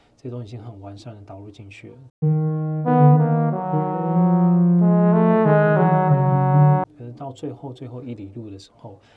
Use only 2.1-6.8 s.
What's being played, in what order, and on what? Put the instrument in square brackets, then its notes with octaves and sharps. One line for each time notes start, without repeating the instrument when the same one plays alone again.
[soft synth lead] D#3
[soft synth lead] D#3 [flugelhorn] B3
[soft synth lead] D3
D#3
[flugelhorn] A#3
F#3
[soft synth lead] D#3
E3
F3
[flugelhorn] G#3
A3
[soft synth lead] D#3 [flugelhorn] G#3
[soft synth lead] D#3
[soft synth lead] E3 [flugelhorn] F#3
[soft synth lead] D#3
[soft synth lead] C#3 [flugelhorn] F#3
[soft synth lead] C#3
D3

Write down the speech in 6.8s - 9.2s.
可是到最后最后一里路的时候，